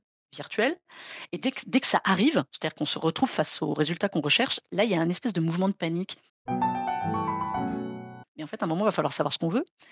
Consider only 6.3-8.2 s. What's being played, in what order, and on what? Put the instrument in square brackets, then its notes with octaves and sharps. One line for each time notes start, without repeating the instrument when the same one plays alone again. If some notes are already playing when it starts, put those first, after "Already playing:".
[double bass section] B2 F#3 B3 [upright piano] G5
[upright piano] A5
G5
F#5
[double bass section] G2 E3 A3 [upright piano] G5
[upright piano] C#6
B5
B5
[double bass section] B2 F#3 A3 C#4 [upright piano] F#5